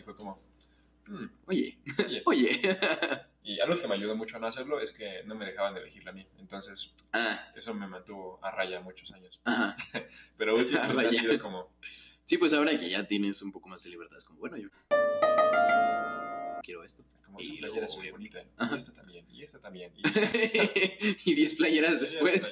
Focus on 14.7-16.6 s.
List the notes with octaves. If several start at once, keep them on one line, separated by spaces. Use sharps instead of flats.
D5
D#5
D#5
F5
F5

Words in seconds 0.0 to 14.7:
y fue como, "Hmm, Oye, oye. oye. Y algo que me ayudó mucho a no hacerlo es que no me dejaban elegirla a mí. Entonces, Ah, eso me mantuvo a raya muchos años. ajá. Pero últimamente ha sido como, Sí, pues ahora que ya tienes un poco más de libertad, es como, bueno, yo